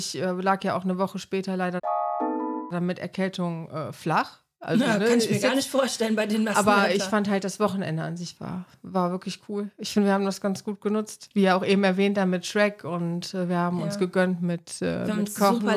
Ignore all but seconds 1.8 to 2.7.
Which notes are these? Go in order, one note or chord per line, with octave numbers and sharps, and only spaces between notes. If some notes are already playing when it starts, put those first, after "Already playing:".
D#5 F5 G#5 A5 C#6 D#6
B3 C4 D#4 A4 B4 A5
B5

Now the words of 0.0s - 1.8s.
Ich äh, lag ja auch eine Woche später leider